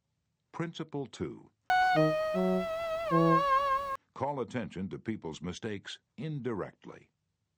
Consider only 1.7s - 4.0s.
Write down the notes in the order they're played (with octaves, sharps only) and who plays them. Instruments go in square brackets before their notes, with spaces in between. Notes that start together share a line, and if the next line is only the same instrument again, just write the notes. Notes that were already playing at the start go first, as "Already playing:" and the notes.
Already playing: [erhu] F#5
[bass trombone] D#3 [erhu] D#5
[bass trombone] F#3 [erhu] E5
[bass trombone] E3 [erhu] C#5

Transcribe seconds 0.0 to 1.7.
Principle 2